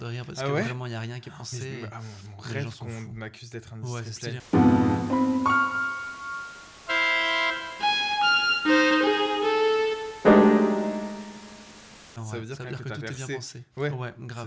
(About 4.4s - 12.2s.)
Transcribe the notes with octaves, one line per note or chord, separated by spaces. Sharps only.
F2 G#2 B2 F3 B3
C4 B5
C#6 F6
E4 C5 E5 F5 C6
G#5
F6
D#4 C5
G#4
A4
F#3 G#3 A3 D4 D#4 G4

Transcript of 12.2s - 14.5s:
en Ça veut dire, quand même que, tout t'as est bien pensé. Ouais. ouais Ça grave.